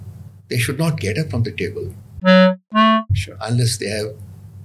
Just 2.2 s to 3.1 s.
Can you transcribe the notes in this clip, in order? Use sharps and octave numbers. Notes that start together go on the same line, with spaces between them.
F#3
A3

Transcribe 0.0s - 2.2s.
they should not get up from the table